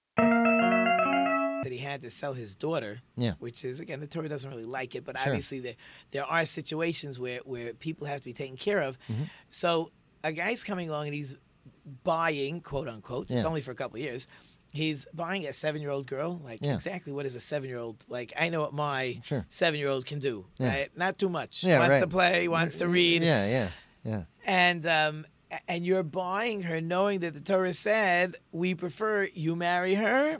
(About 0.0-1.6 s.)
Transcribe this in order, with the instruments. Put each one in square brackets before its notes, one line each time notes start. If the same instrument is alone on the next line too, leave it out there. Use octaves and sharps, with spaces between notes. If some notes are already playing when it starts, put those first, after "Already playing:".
[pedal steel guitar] A#3 E5
F5
E5
F#3 F5
E5
F5
E5
C#4
F5
E5